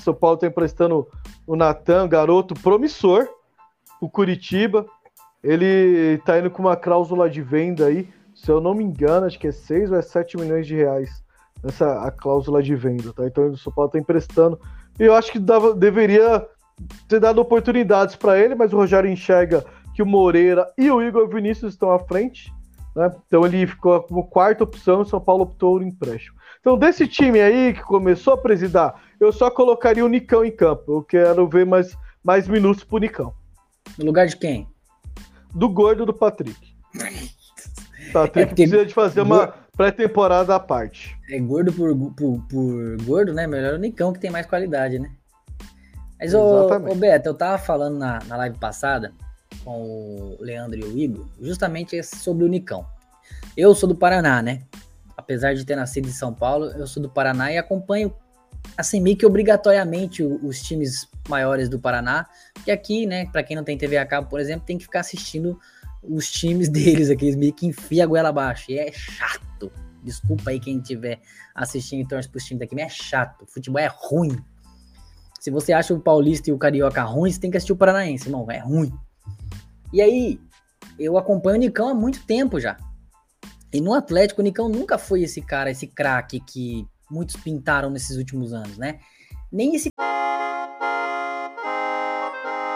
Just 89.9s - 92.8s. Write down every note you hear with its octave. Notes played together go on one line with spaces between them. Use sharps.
C#4 F4 G#4 A#4
G#4
C#4 F4 G#4 A#4
A#4
C4 D#4 G#4
C#5
C5
C4 D#4 G#4 A#4